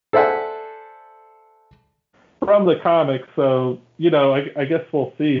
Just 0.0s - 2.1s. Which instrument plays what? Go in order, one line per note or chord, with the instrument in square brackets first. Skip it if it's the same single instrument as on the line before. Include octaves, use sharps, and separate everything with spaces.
[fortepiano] A4 C5 D5 E5 F#5 G#5